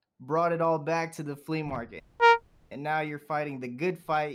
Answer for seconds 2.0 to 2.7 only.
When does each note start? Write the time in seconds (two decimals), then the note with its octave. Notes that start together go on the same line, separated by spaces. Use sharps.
2.22 A#4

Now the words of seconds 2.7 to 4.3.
And now you're fighting the good fight.